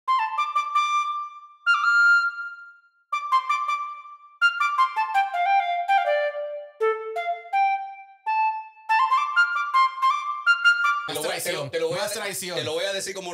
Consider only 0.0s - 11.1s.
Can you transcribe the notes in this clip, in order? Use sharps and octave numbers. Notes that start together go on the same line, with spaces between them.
C6
A5
D6
D6
D6
F6
D6
F6
D6
C6
D6
D6
F6
D6
C6
A5
G5
F5
G5
F5
G5
F5
D5
A4
F5
G5
A5
A5
C6
C6
D6
F6
D6
C6
C6
D6
F6
F6
D6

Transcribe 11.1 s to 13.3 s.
Más lo, voy, te lo- traición, te lo voy a, traición. te lo voy a decir como